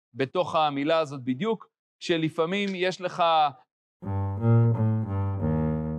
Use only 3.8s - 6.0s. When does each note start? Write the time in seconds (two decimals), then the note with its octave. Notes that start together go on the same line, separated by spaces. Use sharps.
4.04 G2
4.41 A#2
4.75 A2
5.06 G2
5.41 D#2